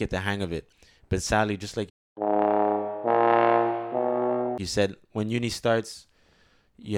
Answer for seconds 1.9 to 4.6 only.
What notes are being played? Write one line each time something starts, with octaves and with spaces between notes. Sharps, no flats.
G#2
A#2
B2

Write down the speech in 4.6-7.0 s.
you said, when uni starts, you